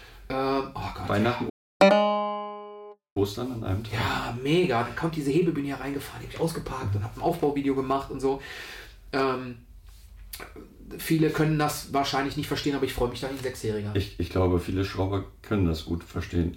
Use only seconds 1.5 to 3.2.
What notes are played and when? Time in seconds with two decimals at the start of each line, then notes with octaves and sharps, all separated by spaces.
1.81 G3
1.91 G#3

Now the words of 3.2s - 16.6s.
Ostern an einem Tag. Ja, mega. Dann kommt diese Hebebühne hier reingefahren, die habe ich ausgeparkt und habe ein Aufbauvideo gemacht und so. Ähm, viele können das wahrscheinlich nicht verstehen, aber ich freue mich da wie ein Sechsjähriger. Ich, ich glaube, viele Schrauber können das gut verstehen.